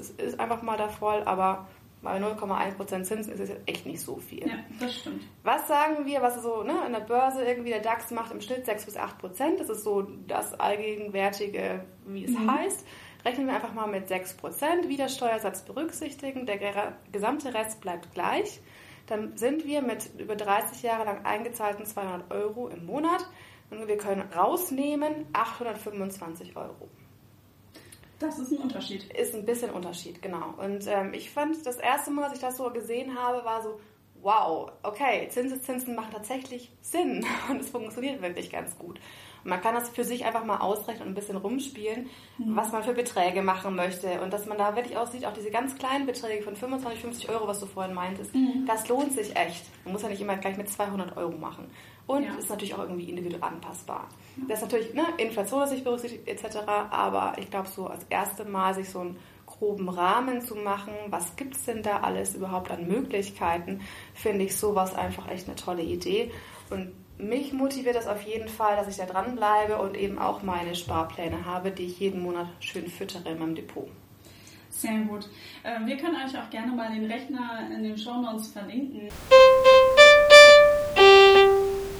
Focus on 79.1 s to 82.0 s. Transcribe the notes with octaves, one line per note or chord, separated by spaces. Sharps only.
C5
C5
D5
D5
G4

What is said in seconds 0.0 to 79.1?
Es ist einfach mal der Fall, aber bei 0,1% Zinsen ist es jetzt echt nicht so viel. Ja, das stimmt. Was sagen wir, was so ne, an der Börse irgendwie der DAX macht im Schnitt 6 bis 8 Prozent? Das ist so das allgegenwärtige, wie es mhm. heißt. Rechnen wir einfach mal mit 6 Prozent, wie der Steuersatz berücksichtigen. Der gesamte Rest bleibt gleich. Dann sind wir mit über 30 Jahre lang eingezahlten 200 Euro im Monat und wir können rausnehmen 825 Euro. Das ist ein Unterschied. Ist ein bisschen Unterschied, genau. Und ähm, ich fand, das erste Mal, als ich das so gesehen habe, war so, wow, okay, Zinseszinsen machen tatsächlich Sinn und es funktioniert wirklich ganz gut. Und man kann das für sich einfach mal ausrechnen und ein bisschen rumspielen, mhm. was man für Beträge machen möchte und dass man da wirklich aussieht, auch diese ganz kleinen Beträge von 25, 50 Euro, was du vorhin meintest, mhm. das lohnt sich echt. Man muss ja nicht immer gleich mit 200 Euro machen. Und ja. ist natürlich auch irgendwie individuell anpassbar. Ja. Das ist natürlich, ne, Inflation ist nicht berücksichtigt etc., aber ich glaube so als erste Mal sich so einen groben Rahmen zu machen, was gibt's denn da alles überhaupt an Möglichkeiten, finde ich sowas einfach echt eine tolle Idee. Und mich motiviert das auf jeden Fall, dass ich da dranbleibe und eben auch meine Sparpläne habe, die ich jeden Monat schön füttere in meinem Depot. Sehr gut. Ähm, wir können euch auch gerne mal den Rechner in den Show Notes verlinken.